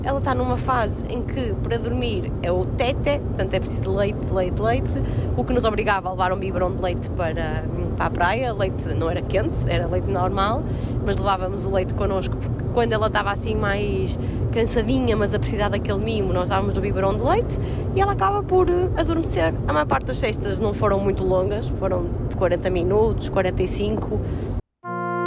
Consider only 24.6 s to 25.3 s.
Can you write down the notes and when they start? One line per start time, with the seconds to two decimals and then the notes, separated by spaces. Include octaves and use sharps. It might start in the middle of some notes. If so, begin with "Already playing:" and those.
24.84 A#2 F3 F4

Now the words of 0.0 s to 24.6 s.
Ela está numa fase em que, para dormir, é o tete, portanto é preciso leite, leite, leite, o que nos obrigava a levar um biberon de leite para, para a praia. Leite não era quente, era leite normal, mas levávamos o leite connosco porque quando ela estava assim mais cansadinha, mas a precisar daquele mimo, nós dávamos o biberon de leite e ela acaba por eh, adormecer. A maior parte das cestas não foram muito longas, foram de 40 minutos, 45